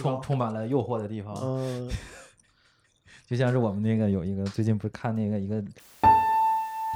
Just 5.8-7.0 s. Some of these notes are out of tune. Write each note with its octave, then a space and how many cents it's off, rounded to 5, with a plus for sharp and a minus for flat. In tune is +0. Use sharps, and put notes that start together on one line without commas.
A5 +10